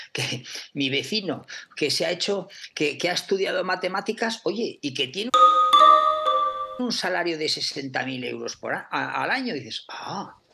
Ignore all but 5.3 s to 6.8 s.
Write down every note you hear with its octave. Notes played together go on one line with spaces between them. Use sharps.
C5 D#6
D6
D#5 D#6
C5 D6